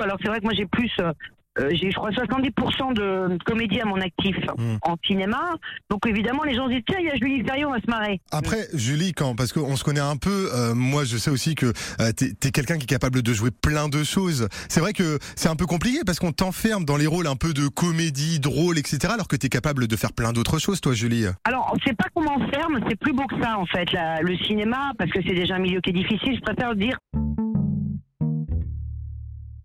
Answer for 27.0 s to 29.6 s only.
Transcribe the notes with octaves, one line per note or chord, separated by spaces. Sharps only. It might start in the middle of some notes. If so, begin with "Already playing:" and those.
D2 A3
A3
F#1 D3 F#3 G#3
D#3 A#3
B1 E2
D1